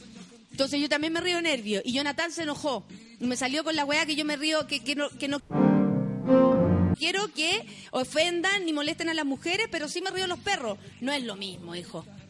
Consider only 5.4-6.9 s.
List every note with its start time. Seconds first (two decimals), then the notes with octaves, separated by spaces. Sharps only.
5.50 D3 D#3 G3 A#3 C4
5.88 C3
6.23 F3 A#3 C4
6.55 F#2 A#2 D3 D#3 F3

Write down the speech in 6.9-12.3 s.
quiero que ofendan ni molesten a las mujeres, pero sí me río los perros. No es lo mismo, hijo.